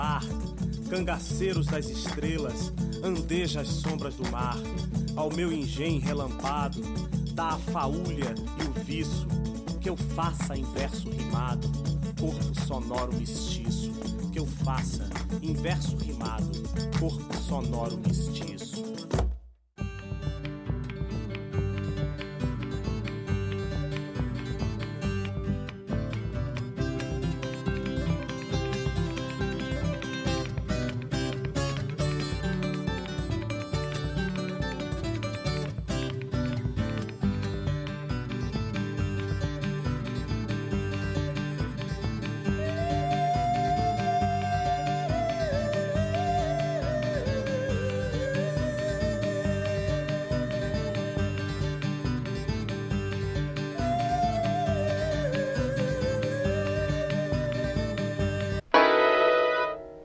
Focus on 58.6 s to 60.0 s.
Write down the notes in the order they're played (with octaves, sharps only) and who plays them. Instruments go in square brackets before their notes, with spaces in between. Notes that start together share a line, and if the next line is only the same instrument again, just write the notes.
[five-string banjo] D#3 C#4 E4 [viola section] F#4 A4 E5 [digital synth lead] B4 [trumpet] D#5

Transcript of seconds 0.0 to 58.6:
ar, cangaceiros das estrelas, andeja as sombras do mar. Ao meu engenho relampado, dá a faúlha e o viço, que eu faça em verso rimado, corpo sonoro mestiço, que eu faça em verso rimado, corpo sonoro mestiço.